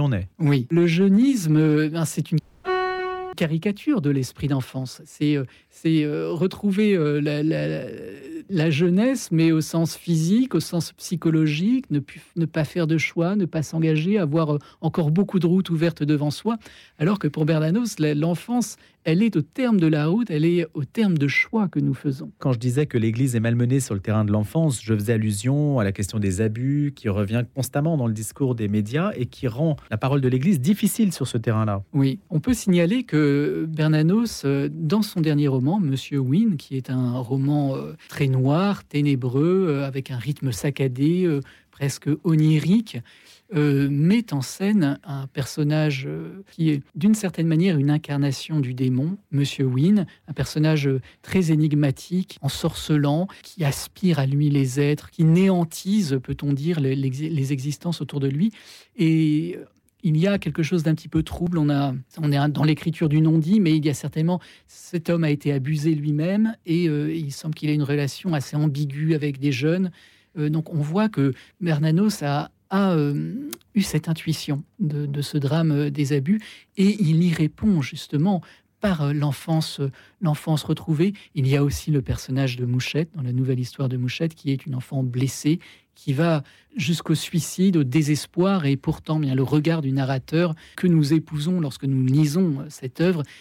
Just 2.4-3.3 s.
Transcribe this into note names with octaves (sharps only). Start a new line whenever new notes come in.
F#4